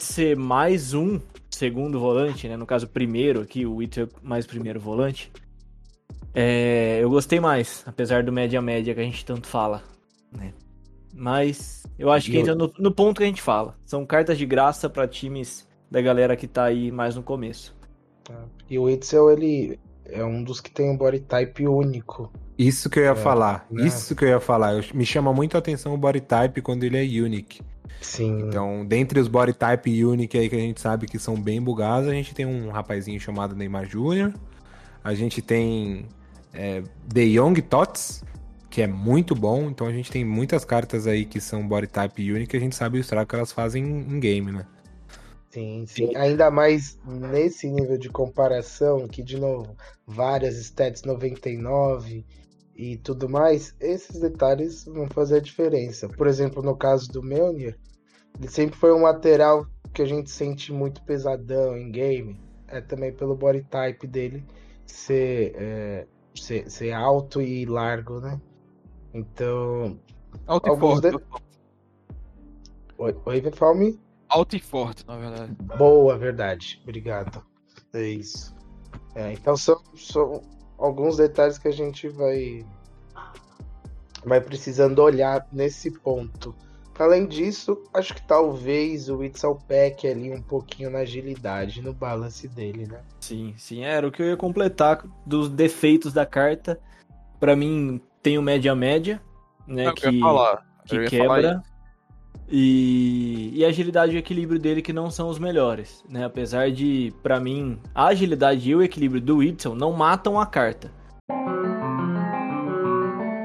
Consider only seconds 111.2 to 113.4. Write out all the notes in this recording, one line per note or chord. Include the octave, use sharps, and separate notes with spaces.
C4
F#3
A3
C3
F3
G#3
C4
D3
F#3
B2
G3
A3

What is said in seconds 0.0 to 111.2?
ser mais um segundo volante, né? No caso, primeiro aqui, o Itzel mais primeiro volante. É, eu gostei mais, apesar do média-média que a gente tanto fala, né? Mas eu acho que entra no, no ponto que a gente fala. São cartas de graça para times da galera que tá aí mais no começo. Tá. E o Itzel, ele é um dos que tem um body type único. Isso que eu ia é, falar. Né? Isso que eu ia falar. Eu, me chama muito a atenção o body type quando ele é unique. Sim. Então, dentre os body type unique aí que a gente sabe que são bem bugados, a gente tem um rapazinho chamado Neymar Jr. A gente tem é, The Young Tots, que é muito bom. Então a gente tem muitas cartas aí que são body type unique, a gente sabe o estrago que elas fazem em game, né? Sim, sim. Ainda mais nesse nível de comparação, que de novo, várias stats 99 e tudo mais, esses detalhes vão fazer a diferença. Por exemplo, no caso do Melnier, ele sempre foi um lateral que a gente sente muito pesadão em game. É também pelo body type dele ser, é, ser, ser, alto e largo, né? Então. Alto e forte. De... Oi, oi, Falme? Alto e forte, na verdade. Boa, verdade. Obrigado. É isso. É, então são, são alguns detalhes que a gente vai vai precisando olhar nesse ponto. Além disso, acho que talvez o Itzel Pack ali um pouquinho na agilidade, no balance dele, né? Sim, sim, era o que eu ia completar dos defeitos da carta. Para mim, tem o média-média, né? Eu que, que quebra. E, e a agilidade e o equilíbrio dele que não são os melhores, né? Apesar de, para mim, a agilidade e o equilíbrio do Whitson não matam a carta,